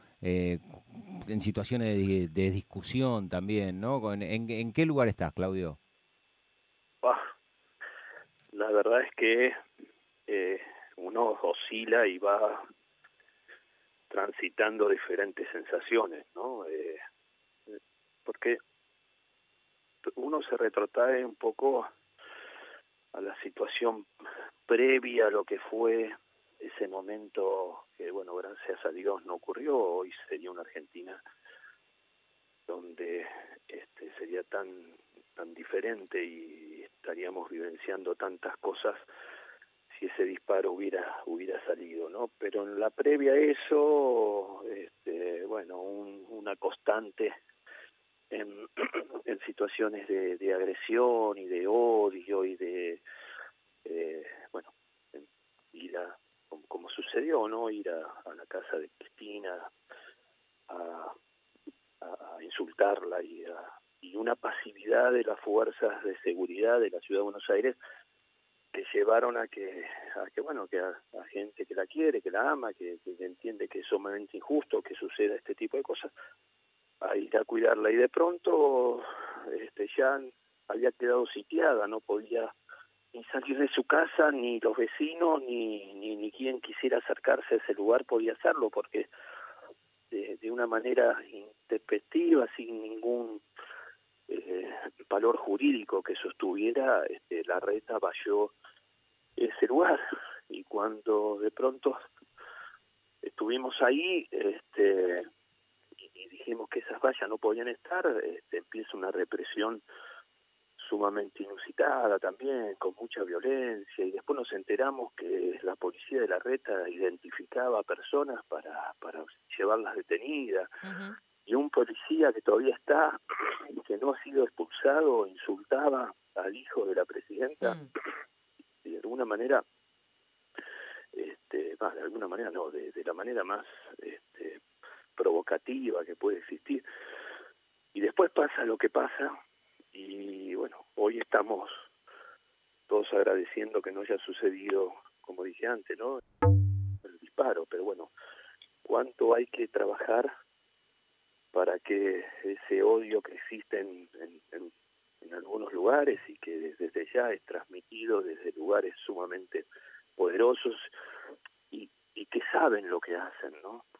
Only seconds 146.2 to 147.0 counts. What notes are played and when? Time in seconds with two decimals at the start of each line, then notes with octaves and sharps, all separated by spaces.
146.42 G2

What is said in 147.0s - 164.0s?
El disparo, pero bueno, cuánto hay que trabajar para que ese odio que existe en, en, algunos lugares y que desde ya es transmitido desde lugares sumamente poderosos y, y que saben lo que hacen, ¿no?